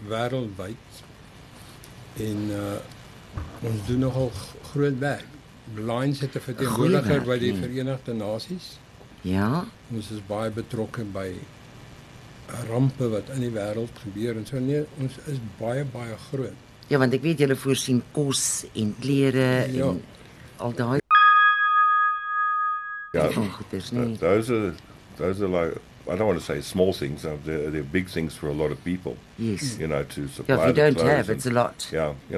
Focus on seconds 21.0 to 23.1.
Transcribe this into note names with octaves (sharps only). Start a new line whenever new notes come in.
D#6 G#6